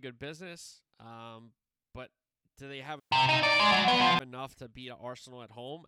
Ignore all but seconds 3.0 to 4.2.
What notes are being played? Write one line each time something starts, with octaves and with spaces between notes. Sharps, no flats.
C3
D#4
D5
G#3
F#3
B3
F3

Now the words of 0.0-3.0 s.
good business, um, but do they have